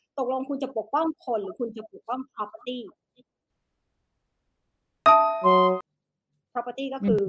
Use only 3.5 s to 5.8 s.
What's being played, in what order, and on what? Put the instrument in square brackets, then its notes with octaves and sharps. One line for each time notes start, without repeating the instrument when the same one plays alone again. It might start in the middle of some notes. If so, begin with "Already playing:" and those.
[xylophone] E5 A5 [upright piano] D#6
[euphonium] F#3 [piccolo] C6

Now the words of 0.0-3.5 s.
ตกลงคุณจะปกป้องคนหรือคุณจะปกป้อง property